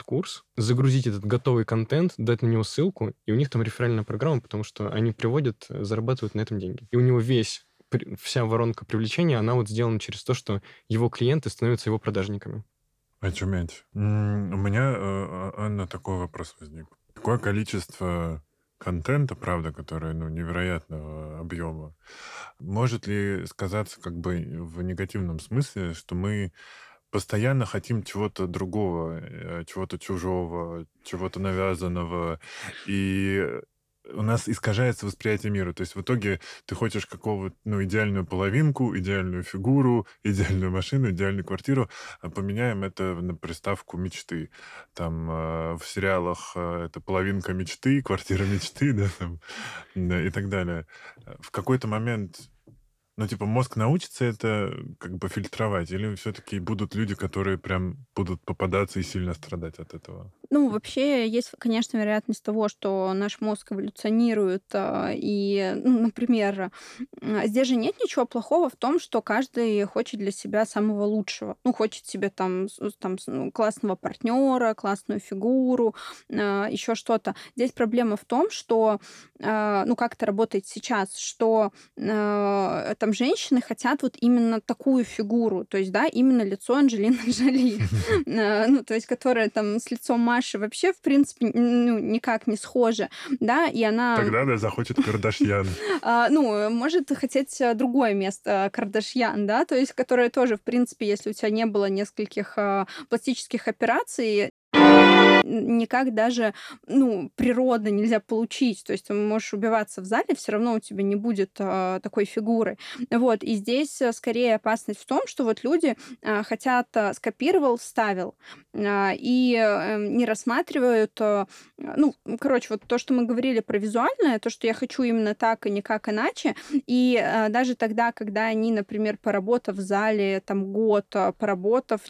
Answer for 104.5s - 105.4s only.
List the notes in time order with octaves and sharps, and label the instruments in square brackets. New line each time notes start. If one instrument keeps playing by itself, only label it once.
[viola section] F3 G3 F#5 [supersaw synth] D4 A#4 [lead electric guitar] B4